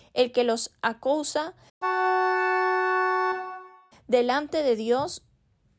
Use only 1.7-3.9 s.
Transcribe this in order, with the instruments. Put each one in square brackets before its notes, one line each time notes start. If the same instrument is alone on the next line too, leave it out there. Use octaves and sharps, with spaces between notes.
[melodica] F#4 F#5 A5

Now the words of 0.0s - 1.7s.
el que los acusa